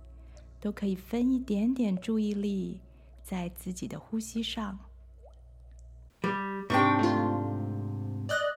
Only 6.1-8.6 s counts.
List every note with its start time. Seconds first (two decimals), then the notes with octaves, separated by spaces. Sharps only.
6.24 G3
6.70 G#2 C3 D4 G5 C#6
6.99 A3 F4
8.29 D5 D#5 F#6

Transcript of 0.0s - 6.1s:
都可以分一点点注意力在自己的呼吸上，